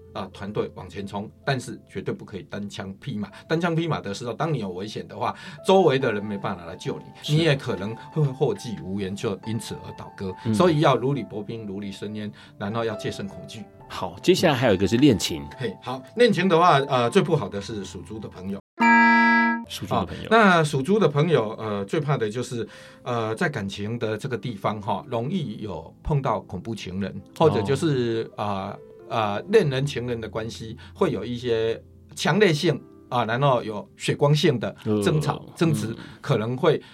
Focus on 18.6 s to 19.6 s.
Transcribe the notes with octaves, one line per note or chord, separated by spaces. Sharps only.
A#3 E4 A#5 D7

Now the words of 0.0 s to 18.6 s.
啊，团队往前冲，但是绝对不可以单枪匹马。单枪匹马的时候，当你有危险的话，周围的人没办法来救你，你也可能会后继无援，就因此而倒戈。嗯、所以要如履薄冰，如履深渊，然后要戒慎恐惧。好，接下来还有一个是恋情。嘿，好，恋情的话，呃，最不好的是属猪的朋友。